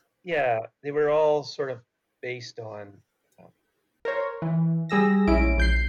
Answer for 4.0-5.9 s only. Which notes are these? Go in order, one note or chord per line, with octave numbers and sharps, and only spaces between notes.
A#4 C5 C#5
E3
G3 G#4 E6 A#6
A#1 G#3 C#4 E4 D7
A#1 G6 C7